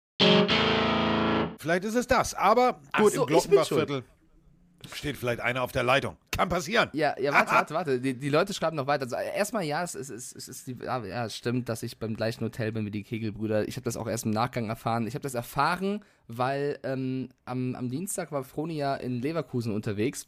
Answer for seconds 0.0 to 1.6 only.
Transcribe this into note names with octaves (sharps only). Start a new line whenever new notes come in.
F#3 G#3
E2 A3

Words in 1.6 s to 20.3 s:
Vielleicht ist es das. Aber gut, so, im Glockenbachviertel steht vielleicht einer auf der Leitung. Kann passieren. Ja, ja, warte, warte, warte. Die, die Leute schreiben noch weiter. Also, erstmal, ja, es ist, es es ist die, ja, es stimmt, dass ich beim gleichen Hotel bin wie die Kegelbrüder. Ich habe das auch erst im Nachgang erfahren. Ich habe das erfahren, weil ähm, am, am Dienstag war Froni ja in Leverkusen unterwegs,